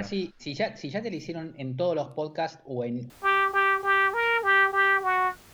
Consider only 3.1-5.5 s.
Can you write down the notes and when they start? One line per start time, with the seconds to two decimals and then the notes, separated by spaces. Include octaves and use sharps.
3.23 G4
3.53 G4
3.83 G4
4.14 A#4
4.43 G4
4.73 G4
5.03 F#4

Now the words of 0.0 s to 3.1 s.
ver si, si, ya, si ya te lo hicieron en todos los podcasts o en